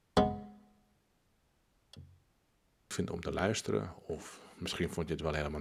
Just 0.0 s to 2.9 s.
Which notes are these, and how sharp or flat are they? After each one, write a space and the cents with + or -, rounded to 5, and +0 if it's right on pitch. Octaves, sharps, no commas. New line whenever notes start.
G#3 +0 B3 -10